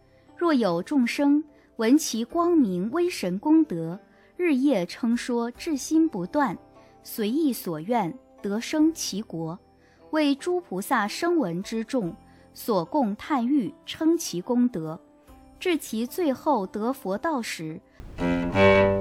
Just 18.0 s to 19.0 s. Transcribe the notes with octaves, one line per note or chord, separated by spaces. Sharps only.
F2
G2